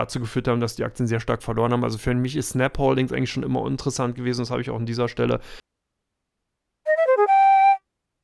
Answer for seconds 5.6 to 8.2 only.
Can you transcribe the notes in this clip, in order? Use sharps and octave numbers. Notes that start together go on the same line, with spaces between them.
D#5
E5
C5
G#4
G5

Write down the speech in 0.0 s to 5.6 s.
dazu geführt haben, dass die Aktien sehr stark verloren haben. Also für mich ist Snap Holdings eigentlich schon immer interessant gewesen. Das habe ich auch an dieser Stelle